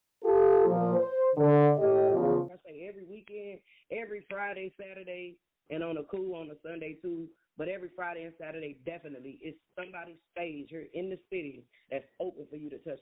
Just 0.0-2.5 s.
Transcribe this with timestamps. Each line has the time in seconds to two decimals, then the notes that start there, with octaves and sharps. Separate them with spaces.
0.23 F4 G4 A4
0.65 A#2 F3
0.95 C5
1.36 D3
1.77 A2 G4 D#5
2.10 E2 C#3 F3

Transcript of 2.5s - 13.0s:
I say, every weekend, every Friday, Saturday, and on a cool on a Sunday too. But every Friday and Saturday, definitely, it's somebody's stage here in the city that's open for you to touch